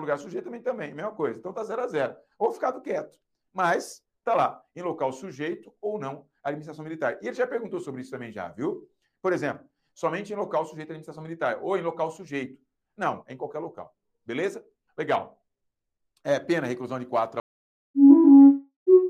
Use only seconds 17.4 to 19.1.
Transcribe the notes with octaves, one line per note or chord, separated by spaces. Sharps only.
C#4
E4
C#4
F#4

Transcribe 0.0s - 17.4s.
lugar sujeito, também também, mesma coisa. Então tá zero a zero. Ou ficado quieto. Mas tá lá, em local sujeito ou não administração militar. E ele já perguntou sobre isso também já, viu? Por exemplo, somente em local sujeito à administração militar ou em local sujeito. Não, é em qualquer local. Beleza? Legal. É pena reclusão de 4